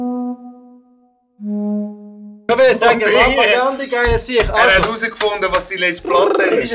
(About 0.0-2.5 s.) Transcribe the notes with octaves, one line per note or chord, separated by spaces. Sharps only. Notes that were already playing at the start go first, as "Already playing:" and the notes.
Already playing: B3
G#3